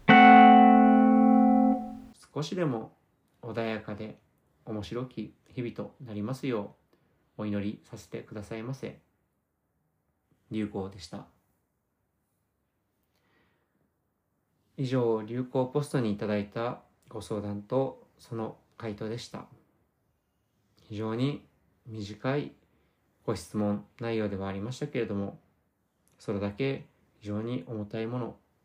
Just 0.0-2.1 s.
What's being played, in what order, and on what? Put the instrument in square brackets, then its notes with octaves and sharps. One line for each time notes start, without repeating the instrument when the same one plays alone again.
[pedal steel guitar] A3 C4 F#5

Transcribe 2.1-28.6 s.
少しでも穏やかで面白き日々となりますようお祈りさせてくださいませ。流行でした。以上、流行ポストにいただいたご相談とその回答でした。非常に短いご質問内容ではありましたけれども、それだけ非常に重たいもの、